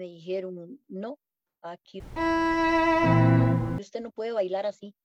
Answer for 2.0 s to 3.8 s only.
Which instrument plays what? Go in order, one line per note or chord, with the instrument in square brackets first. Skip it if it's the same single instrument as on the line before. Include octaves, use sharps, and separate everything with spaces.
[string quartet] E4
[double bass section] A#2 E3 C4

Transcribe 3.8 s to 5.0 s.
usted no puede bailar así,